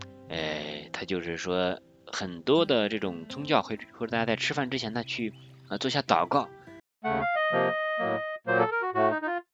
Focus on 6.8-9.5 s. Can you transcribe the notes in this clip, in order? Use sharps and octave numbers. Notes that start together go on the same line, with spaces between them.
D#2 C#3 A3 F#5
F5
D#5
C3 F3 A#3
A2 F#3 A#3
A#2 F#3 A#3 C5
A4
A#4
F#4
A2 A3 F#4
D#4
D#4
F4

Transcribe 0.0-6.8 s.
呃，他就是说。很多的这种宗教会或者大家在吃饭之前呢去啊做下祷告，